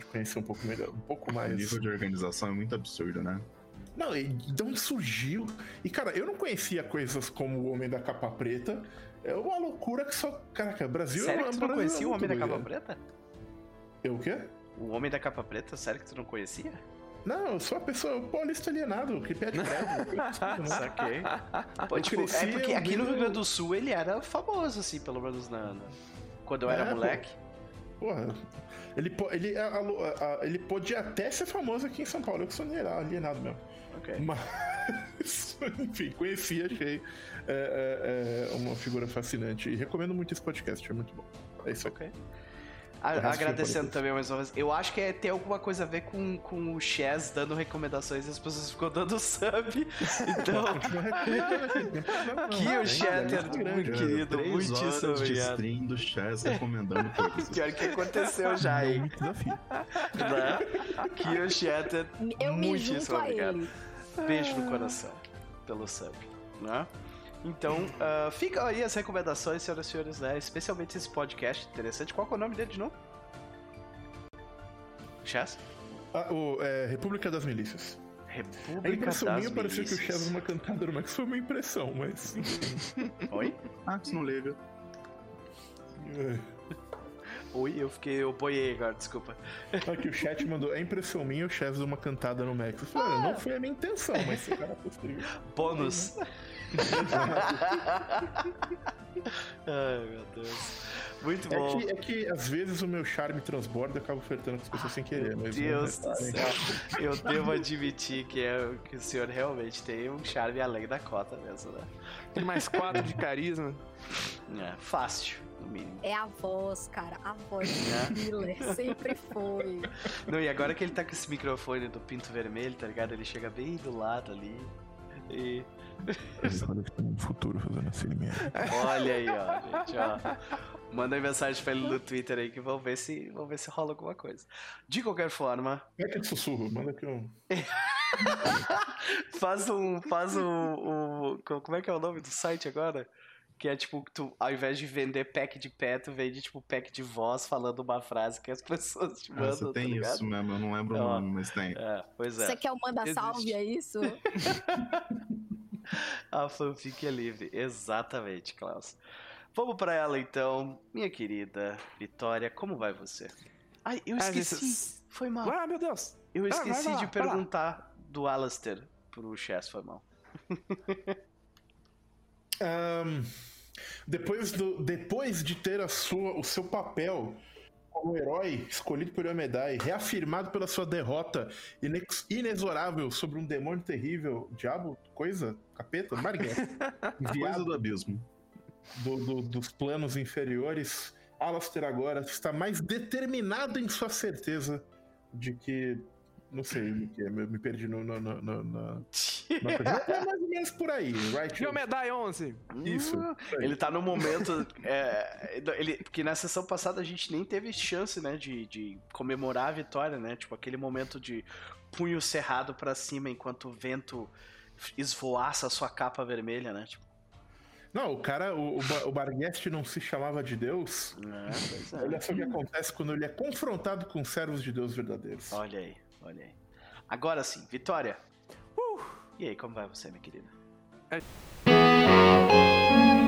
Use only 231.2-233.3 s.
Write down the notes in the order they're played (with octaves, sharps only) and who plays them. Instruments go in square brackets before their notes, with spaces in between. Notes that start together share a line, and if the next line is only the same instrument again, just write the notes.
[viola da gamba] E3 G#4 [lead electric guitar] B3
[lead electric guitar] F#2 [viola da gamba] F#4 A#4
[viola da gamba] F#2 G#4 C5 [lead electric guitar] G#5
[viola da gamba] A3 A#3 C#4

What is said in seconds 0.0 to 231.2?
conhecer um pouco melhor, um pouco mais. O nível de organização é muito absurdo, né? Não, e de onde surgiu? E cara, eu não conhecia coisas como o Homem da Capa Preta. É uma loucura que só. Caraca, Brasil Sério é que tu não conhecia o Homem da Capa Preta? Eu o quê? O Homem da Capa Preta? Sério que tu não conhecia? Não, eu sou uma pessoa paulista alienado, que pede prédio. Saquei. Pô, tipo, cresci, é porque aqui no Rio Grande do Sul ele era famoso, assim, pelo menos na, na... quando eu era é, moleque. Porra, ele, ele, a, a, a, ele podia até ser famoso aqui em São Paulo, eu que sou alienado mesmo. Ok. Mas, enfim, conheci, achei é, é, é, uma figura fascinante. E recomendo muito esse podcast, é muito bom. É isso aí. Ok. Agradecendo também mais uma vez. Eu acho que é, tem alguma coisa a ver com, com o Chess dando recomendações e as pessoas ficam dando sub. Então. que o Shatter, muito querido, muitíssimo obrigado. de stream do Chess recomendando coisas. Pior que aconteceu já, hein? né? Que o Shatter, muitíssimo obrigado. Beijo no coração pelo sub, né? Então, uh, fica aí as recomendações, senhoras e senhores, né? Especialmente esse podcast interessante. Qual é o nome dele de novo? Chess? Ah, o é, República das Milícias. República a impressão das minha parecia que o Chess uma cantada do Max foi uma impressão, mas. Oi? Max não liga. É. Oi, eu fiquei, eu boiei agora, desculpa. Aqui o chat mandou, é impressão minha o Chess uma cantada no Max. Eu falei, ah. não foi a minha intenção, mas se o cara posterior. Bônus. Ai, meu Deus. Muito é bom. Que, é que às vezes o meu charme transborda e acabo flertando com as pessoas sem querer. Meu Deus do céu. Eu devo admitir que, é, que o senhor realmente tem um charme além da cota mesmo, né? Tem mais quatro de carisma. É, fácil, no mínimo. É a voz, cara. A voz do Miller. É. Sempre foi. Não, e agora que ele tá com esse microfone do pinto vermelho, tá ligado? Ele chega bem do lado ali. E Olha que tá no futuro fazendo assim mesmo. olha aí, ó, gente, ó. Manda aí mensagem pra ele no Twitter aí que vão ver se, vão ver se rola alguma coisa. De qualquer forma, Como é que é de sussurro? Manda aqui um. faz um. Faz um, um- Como é que é o nome do site agora? Que é tipo, tu, ao invés de vender pack de pé, tu vende tipo pack de voz falando uma frase que as pessoas te mandam. Ah, você tá tem ligado? isso mesmo, eu não lembro Ó. o nome, mas tem. É, pois é. Você quer o manda Existe. salve, é isso? A fanfic é livre. Exatamente, Klaus. Vamos pra ela então, minha querida Vitória, como vai você? Ai, eu Ah, esqueci. Foi mal. Ah, meu Deus. Eu vai, esqueci vai lá, de vai perguntar do Alastair pro Chess, foi mal. Ahn, depois, do, depois de ter a sua, o seu papel como herói escolhido por Yomedai, reafirmado pela sua derrota inex- inexorável sobre um demônio terrível, diabo, coisa, capeta, Marguerite, Coisa do abismo. do- do- dos planos inferiores, Alastair agora está mais determinado em sua certeza de que. Não sei o que é, me perdi no, no, no, no- coisa. É mais ou menos por aí, right? Meu medalha 11. Isso. Ele tá no momento. é, ele, porque na sessão passada a gente nem teve chance, né, de, de comemorar a vitória, né? Tipo, aquele momento de punho cerrado pra cima enquanto o vento esvoaça a sua capa vermelha, né? Tipo, Não, o cara, o, o, Ba- o Barguest não se chamava de Deus. é, pois é. Olha só o que acontece quando ele é confrontado com servos de Deus verdadeiros. Olha aí, olha aí. Agora sim, Vitória. E aí, como vai você, minha querida?